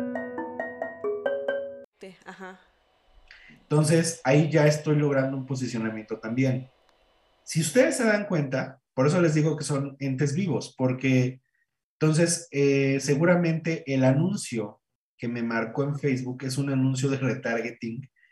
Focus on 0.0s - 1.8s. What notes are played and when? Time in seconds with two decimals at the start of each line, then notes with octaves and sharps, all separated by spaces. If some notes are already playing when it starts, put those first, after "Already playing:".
Already playing: B3 C#5
0.15 E5
0.38 E4
0.60 E5
0.82 E5
1.04 G#4
1.26 C#5
1.48 C#5